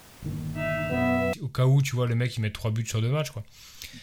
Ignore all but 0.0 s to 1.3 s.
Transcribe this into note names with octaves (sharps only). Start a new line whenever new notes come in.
G1 A#2 D#3
D#4 E5
F#2 B2 B3 E5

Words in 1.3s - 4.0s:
Au cas où tu vois le mec il met 3 buts sur deux matchs quoi.